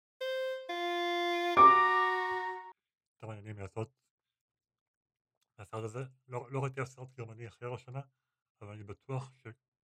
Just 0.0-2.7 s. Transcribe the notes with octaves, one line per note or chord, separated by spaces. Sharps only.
C5
F4
F#4 A#5 D6